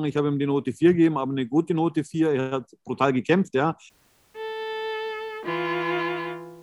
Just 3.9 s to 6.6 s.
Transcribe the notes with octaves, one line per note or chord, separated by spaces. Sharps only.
A4
E3 F4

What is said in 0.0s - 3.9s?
Ich habe ihm die Note 4 gegeben, aber eine gute Note 4. Er hat brutal gekämpft, ja.